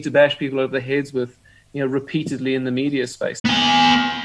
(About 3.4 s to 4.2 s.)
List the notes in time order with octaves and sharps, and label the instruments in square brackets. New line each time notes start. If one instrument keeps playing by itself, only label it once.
[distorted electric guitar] B3 G#5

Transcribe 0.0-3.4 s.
to bash people over the heads with, you know, repeatedly in the media space.